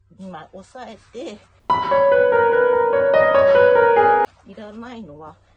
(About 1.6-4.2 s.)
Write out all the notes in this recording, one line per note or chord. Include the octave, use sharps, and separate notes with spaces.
B5
C#5
B4
A#4
B4
A#4
C#5
D#5
C#5
B4
A#4
G#4